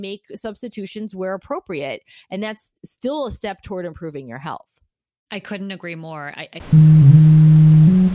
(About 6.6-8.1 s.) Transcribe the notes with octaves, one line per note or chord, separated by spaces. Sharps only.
D#3
C#3
D#3
F#3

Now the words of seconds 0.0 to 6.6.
make substitutions where appropriate. And that's still a step toward improving your health. I couldn't agree more. I, I,